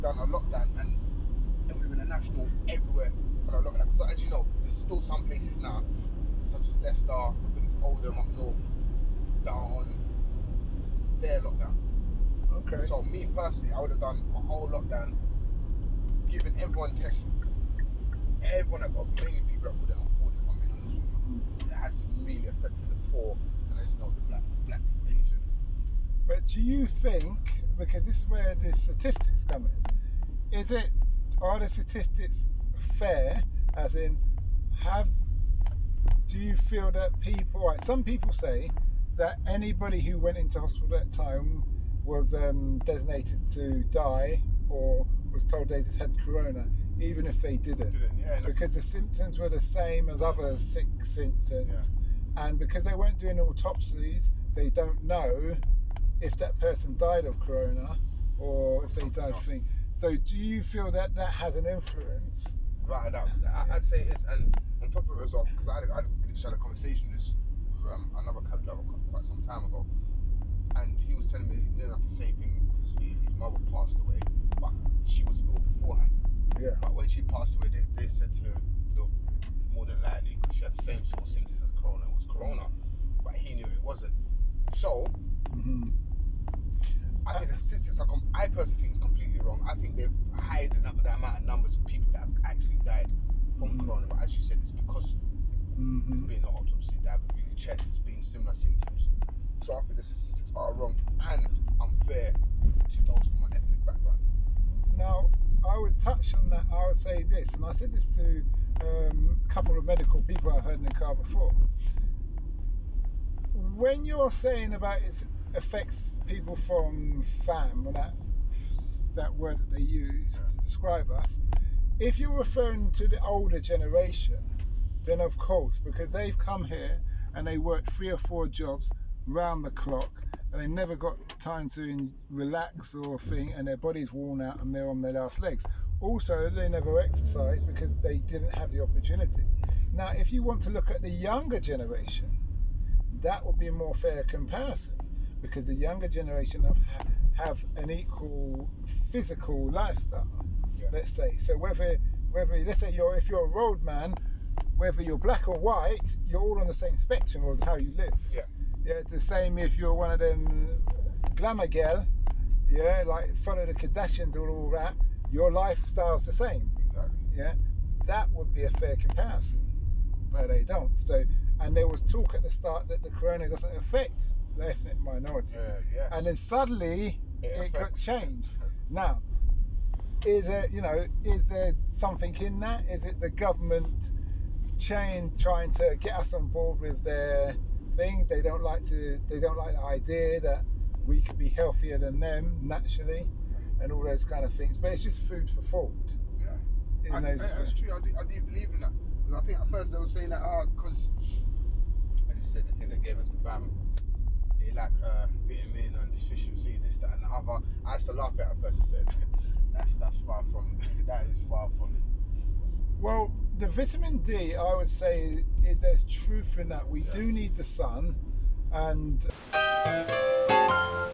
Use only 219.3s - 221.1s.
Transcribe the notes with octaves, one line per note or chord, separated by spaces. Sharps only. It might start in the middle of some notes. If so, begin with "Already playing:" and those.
G4 D#5 G5
E3
C4 C#5 D5
C#4 F#4 G#4 C#5 A5
F2 C6 F6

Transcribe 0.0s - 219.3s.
done a lockdown and it would have been a national everywhere on a lockdown. So as you know, there's still some places now, such as Leicester, I think it's Oldham up north, that are on their lockdown. Okay. So me personally, I would have done a whole lockdown, giving everyone tests. Everyone that got mainly people that couldn't afford it, I'm being honest. It has really affected the poor and you know, the black, black, Asian. But do you think, because this is where the statistics come in, is it, are the statistics fair? As in, have, do you feel that people, right, some people say that anybody who went into hospital at that time was um, designated to die or was told they just had corona, even if they didn't. Didn't, yeah, Because the symptoms were the same as other sick symptoms. And because they weren't doing autopsies, they don't know if that person died of corona or if they died of thing. So do you feel that that has an influence? Right, that, I'd say it's and on top of it as well, because I had, I had literally had a conversation this with um, another cab driver quite some time ago, and he was telling me he didn't have to say anything because his mother passed away, but she was ill beforehand. Yeah. But when she passed away, they, they said to him, look, more than likely because she had the same sort of symptoms as corona. It was corona, but he knew it wasn't. So hmm I think the statistics are. Com- I personally think it's completely wrong. I think they've hidden up the amount of numbers of people that have actually died from Mhm. corona. But as you said, it's because hmm there's been no autopsies. They haven't really checked. It's been similar symptoms. So I think the statistics are wrong and unfair to those from an ethnic background. Now, I would touch on that. I would say this, and I said this to um, a couple of medical people I've heard in the car before. When you're saying about it affects people from fam, that that word that they use to describe us, if you're referring to the older generation, then of course, because they've come here and they worked three or four jobs round the clock, and they never got time to relax or thing, and their body's worn out and they're on their last legs. Also, they never exercised because they didn't have the opportunity. Now, if you want to look at the younger generation, that would be a more fair comparison because the younger generation have, have an equal physical lifestyle. Yeah. Let's say so. Whether whether let's say you're if you're a roadman, whether you're black or white, you're all on the same spectrum of how you live. Yeah. Yeah. It's the same if you're one of them glamour girl. Yeah, like follow the Kardashians or all that. Your lifestyle's the same. Exactly. Yeah, that would be a fair comparison, but they don't. So, and there was talk at the start that the corona doesn't affect the ethnic minority, Yeah, yes. and then suddenly It it, got changed. Now, is there, you know, is there something in that? Is it the government chain trying to get us on board with their thing? They don't like to. They don't like the idea that we could be healthier than them naturally, and all those kind of things. But it's just food for thought. Yeah. I, I- that's true. I do, I do believe in that. 'Cause I think at first they were saying that oh because, as you said, the thing that gave us the BAME, they lack uh, vitamin and deficiency, this, that, and the other. I used to laugh at it at first. I said, that's that's far from that is far from it. Well, the vitamin D, I would say, is there's truth in that. We do need the sun, and